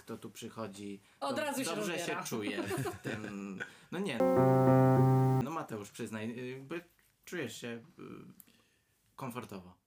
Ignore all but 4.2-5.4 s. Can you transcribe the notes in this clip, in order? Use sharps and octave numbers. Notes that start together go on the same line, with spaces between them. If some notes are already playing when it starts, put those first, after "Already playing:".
Already playing: F#3 C4
C3
C3
C3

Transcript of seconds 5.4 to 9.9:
no Mateusz, przyznaj, jakby czujesz się y, komfortowo.